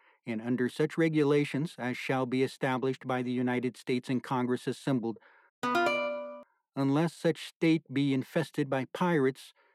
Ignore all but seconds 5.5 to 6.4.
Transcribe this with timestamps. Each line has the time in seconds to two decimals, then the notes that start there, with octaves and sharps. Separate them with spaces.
5.63 B3
5.75 F4
5.86 D5